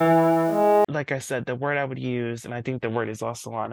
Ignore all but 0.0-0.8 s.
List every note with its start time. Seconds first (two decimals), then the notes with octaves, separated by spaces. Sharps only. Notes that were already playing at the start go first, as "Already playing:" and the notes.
Already playing: E3
0.51 G#3